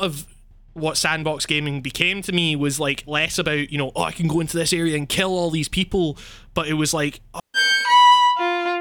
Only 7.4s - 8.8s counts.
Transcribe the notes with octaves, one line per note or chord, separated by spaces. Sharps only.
G6 C#7
B5
F4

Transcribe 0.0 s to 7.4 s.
of what sandbox gaming became to me was like less about you know oh I can go into this area and kill all these people but it was like oh